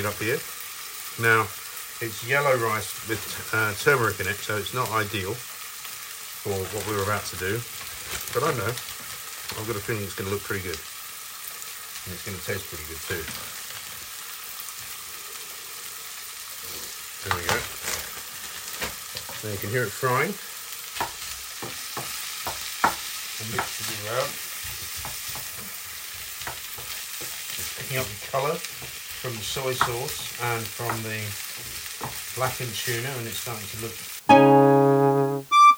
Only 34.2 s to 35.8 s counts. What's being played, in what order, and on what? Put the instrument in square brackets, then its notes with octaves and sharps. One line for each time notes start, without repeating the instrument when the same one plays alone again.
[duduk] C#3 [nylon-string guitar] C#4 D#4 [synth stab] G#5
[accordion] D6